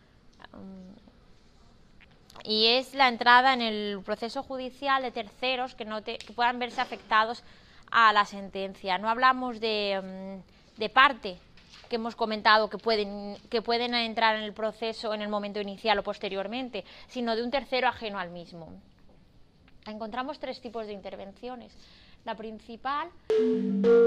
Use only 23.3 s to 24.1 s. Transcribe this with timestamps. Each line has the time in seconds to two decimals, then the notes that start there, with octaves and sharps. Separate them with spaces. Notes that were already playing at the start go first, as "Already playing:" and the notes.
Already playing: A4
23.38 B3
23.53 G3
23.69 G3
23.83 B3 A#4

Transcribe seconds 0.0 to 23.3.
Em, y es la entrada en el proceso judicial de terceros que, no puedan verse afectados a la sentencia. No hablamos de, de parte que hemos comentado que pueden, que pueden entrar en el proceso en el momento inicial o posteriormente, sino de un tercero ajeno al mismo. Encontramos tres tipos de intervenciones. La principal